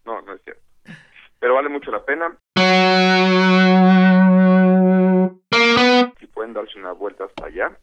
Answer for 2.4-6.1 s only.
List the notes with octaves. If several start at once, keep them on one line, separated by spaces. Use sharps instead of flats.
F#3
A#3
B3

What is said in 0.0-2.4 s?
No, no es cierto. Pero vale mucho la pena.